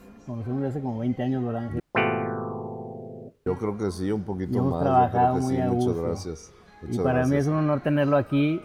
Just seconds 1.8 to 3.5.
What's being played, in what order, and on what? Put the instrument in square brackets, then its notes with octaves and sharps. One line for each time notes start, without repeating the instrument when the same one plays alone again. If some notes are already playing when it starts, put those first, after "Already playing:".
[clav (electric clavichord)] G#1 B2 A3 F4 G4 F#5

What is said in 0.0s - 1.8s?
conocemos desde hace como 20 años, ¿verdad, Ángel?